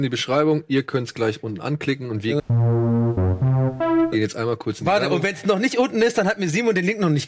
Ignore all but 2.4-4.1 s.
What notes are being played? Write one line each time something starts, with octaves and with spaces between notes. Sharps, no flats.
A#2
F#2
C3
E4